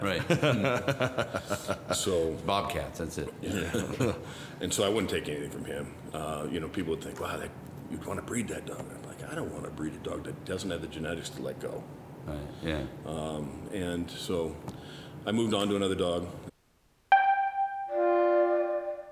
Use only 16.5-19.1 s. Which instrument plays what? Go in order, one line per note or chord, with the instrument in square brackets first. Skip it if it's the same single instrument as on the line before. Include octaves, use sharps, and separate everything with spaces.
[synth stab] G5
[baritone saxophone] F4 [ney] D5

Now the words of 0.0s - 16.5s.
Right. So Bobcats. That's it. and so I wouldn't take anything from him. Uh, you know, people would think, "Wow, that, you'd want to breed that dog." I'm like, I don't want to breed a dog that doesn't have the genetics to let go. Right. Yeah. And so I moved on to another dog.